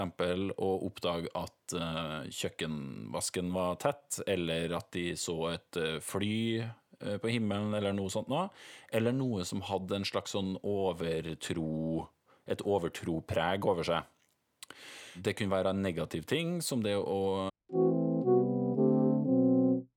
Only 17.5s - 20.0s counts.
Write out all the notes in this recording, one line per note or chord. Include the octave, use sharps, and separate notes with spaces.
E3 A3 C4 F#4
C3 G3 B3 F#4
D3 A3 C4 G4
B2 F#3 C4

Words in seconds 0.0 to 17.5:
å oppdage at eh, kjøkkenvasken var tett, eller at de så et fly på himmelen, eller noe sånt noe. Eller noe som hadde en slags sånn overtro Et overtropreg over seg. Det kunne være en negativ ting, som det å,